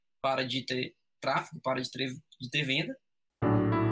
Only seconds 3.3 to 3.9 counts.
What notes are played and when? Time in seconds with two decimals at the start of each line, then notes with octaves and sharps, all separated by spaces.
3.42 A#1 A2 F#3 D4
3.72 E4